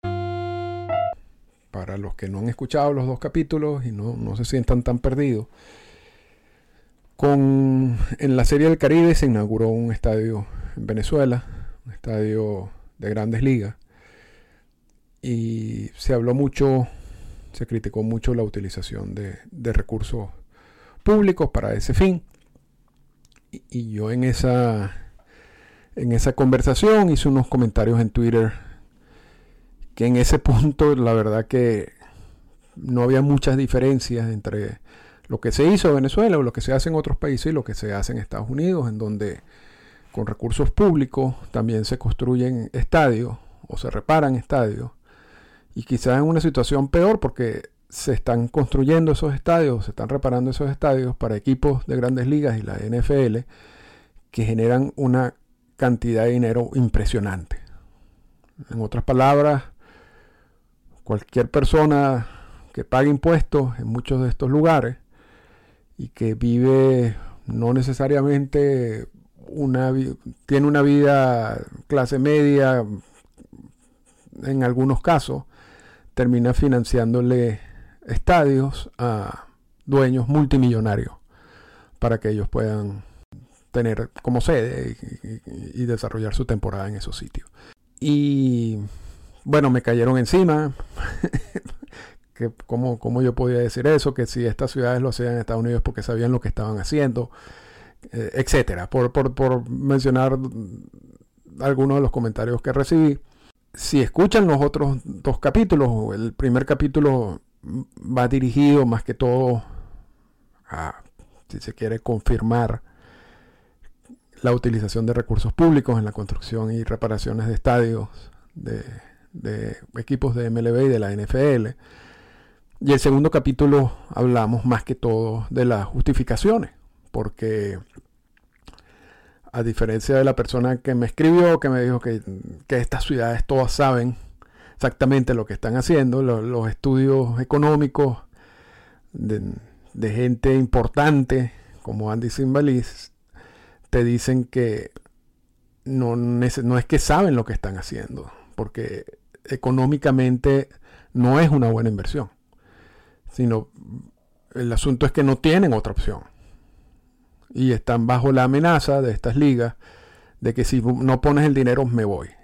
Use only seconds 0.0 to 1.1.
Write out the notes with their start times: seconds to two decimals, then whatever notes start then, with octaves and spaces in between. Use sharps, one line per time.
0.04 G2 F4
0.89 E5 F5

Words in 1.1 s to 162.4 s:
para los que no han escuchado los dos capítulos y no, no se sientan tan perdidos. Con, en la Serie del Caribe se inauguró un estadio en Venezuela, un estadio de grandes ligas, y se habló mucho se criticó mucho la utilización de, recursos públicos para ese fin. Y, y, yo en esa, en esa conversación hice unos comentarios en Twitter que en ese punto la verdad que no había muchas diferencias entre lo que se hizo en Venezuela o lo que se hace en otros países y lo que se hace en Estados Unidos, en donde con recursos públicos también se construyen estadios o se reparan estadios y quizás en una situación peor porque se están construyendo esos estadios, se están reparando esos estadios para equipos de grandes ligas y la NFL que generan una cantidad de dinero impresionante. En otras palabras, cualquier persona que pague impuestos en muchos de estos lugares y que vive no necesariamente una tiene una vida clase media en algunos casos termina financiándole estadios a dueños multimillonarios para que ellos puedan tener como sede y, desarrollar su temporada en esos sitios. Y bueno, me cayeron encima. que cómo, cómo, yo podía decir eso, que si estas ciudades lo hacían en Estados Unidos porque sabían lo que estaban haciendo, etcétera, por, por, por mencionar algunos de los comentarios que recibí si escuchan los otros dos capítulos, el primer capítulo va dirigido más que todo a, si se quiere, confirmar la utilización de recursos públicos en la construcción y reparaciones de estadios de, de equipos de MLB y de la NFL. Y el segundo capítulo hablamos más que todo de las justificaciones, porque a diferencia de la persona que me escribió, que me dijo que, que estas ciudades todas saben exactamente lo que están haciendo, los, estudios económicos de, de, gente importante como Andy Simbalis te dicen que no, no es que saben lo que están haciendo, porque económicamente no es una buena inversión, sino el asunto es que no tienen otra opción y están bajo la amenaza de estas ligas de que si no pones el dinero me voy.